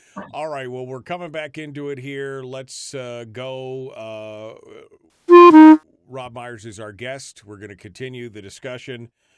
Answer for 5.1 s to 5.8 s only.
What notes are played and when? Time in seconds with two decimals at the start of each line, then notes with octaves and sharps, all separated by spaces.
5.30 F4
5.52 D#4